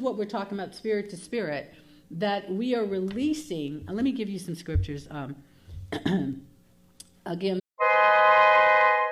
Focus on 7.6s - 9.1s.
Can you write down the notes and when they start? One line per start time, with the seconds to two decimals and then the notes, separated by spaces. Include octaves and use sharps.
7.80 B4 C5 D#5 G#5 C6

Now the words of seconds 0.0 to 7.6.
what we're talking about, spirit to spirit, that we are releasing. let me give you some scriptures. Um, again,